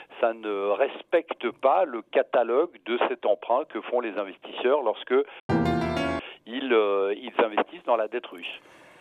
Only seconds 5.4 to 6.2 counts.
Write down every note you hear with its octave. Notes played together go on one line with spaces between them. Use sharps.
F1 E2 E3 A#3 G4
F4
E4
C#4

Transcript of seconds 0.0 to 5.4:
ça ne respecte pas le catalogue de cet emprunt que font les investisseurs lorsque